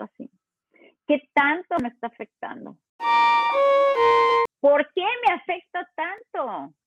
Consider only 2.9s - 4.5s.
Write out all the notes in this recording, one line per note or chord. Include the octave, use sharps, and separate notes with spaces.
A#5 D6
C#5
A#4 C6